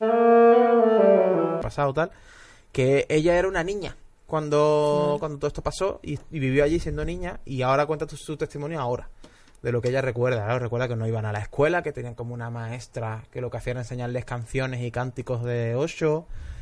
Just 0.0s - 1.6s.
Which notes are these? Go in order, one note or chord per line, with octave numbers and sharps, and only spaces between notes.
A3
A#3
B3
A#3
A3
G3
F#3
E3